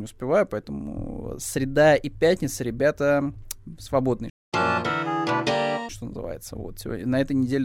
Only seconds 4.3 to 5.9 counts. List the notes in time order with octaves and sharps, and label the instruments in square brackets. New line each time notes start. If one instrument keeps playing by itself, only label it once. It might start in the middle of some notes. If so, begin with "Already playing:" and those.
[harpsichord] F#2 A#2 [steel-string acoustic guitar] F3 [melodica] C#4 D4 A5
[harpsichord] D3 [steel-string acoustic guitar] E3 [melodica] A#4 E5 F#5
[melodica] G#4
[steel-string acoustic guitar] D2 B2 [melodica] D4 B4
[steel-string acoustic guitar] D3 G3 G4 [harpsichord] A#3 [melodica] A#5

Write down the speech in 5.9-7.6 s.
что называется. Вот, на этой неделе